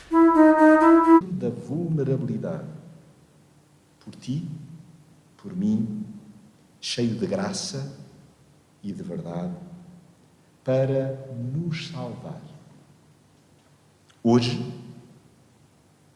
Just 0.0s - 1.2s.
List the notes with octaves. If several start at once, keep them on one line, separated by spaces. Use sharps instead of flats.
E4
D#4
D#4
E4
E4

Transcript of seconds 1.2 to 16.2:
da vulnerabilidade. Por ti, por mim, cheio de graça e de verdade para nos salvar. Hoje